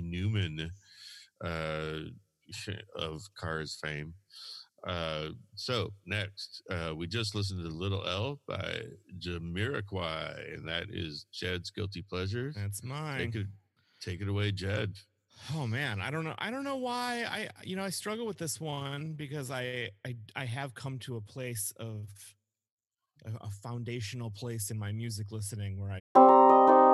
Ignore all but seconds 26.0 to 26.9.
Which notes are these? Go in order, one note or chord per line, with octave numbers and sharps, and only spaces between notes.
G3 C4
A#5
D#5
D#4 C5 D5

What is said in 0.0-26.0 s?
Numan uh, of Cars fame. Uh, so next, uh, we just listened to "Little L" by Jamiroquai, and that is Jed's guilty pleasure. That's mine. Take it, take it away, Jed. Oh man, I don't know. I don't know why I you know I struggle with this one because I I I have come to a place of a, a foundational place in my music listening where I